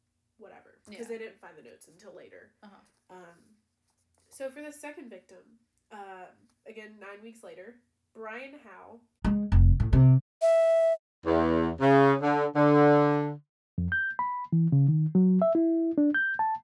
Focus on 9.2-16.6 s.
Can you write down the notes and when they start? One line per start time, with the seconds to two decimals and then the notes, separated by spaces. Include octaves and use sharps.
9.24 G#3
9.52 F1
9.80 A2
9.93 C3
10.42 E5
11.26 E2
11.81 C#3
12.22 D3
12.56 D3
13.78 F2
13.92 G6
14.19 B5
14.53 E3
14.72 C#3
14.88 D#3
15.15 F#3
15.42 E5
15.55 E4
15.98 D4
16.15 G6
16.39 A5